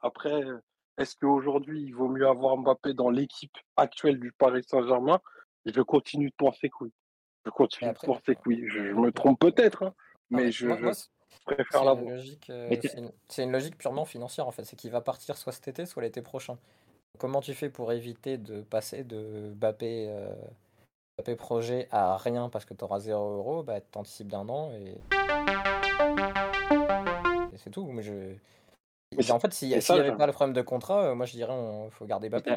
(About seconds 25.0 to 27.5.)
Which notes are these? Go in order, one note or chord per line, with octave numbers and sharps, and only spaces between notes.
G4
D4
G3
G3
G4
D4
G3
G3
G4
D4
G3
F3
F4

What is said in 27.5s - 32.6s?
c'est tout. Mais je... Mais en fait, s'il n'y avait pas le problème de contrat, euh, moi je dirais il faut garder Mbappé.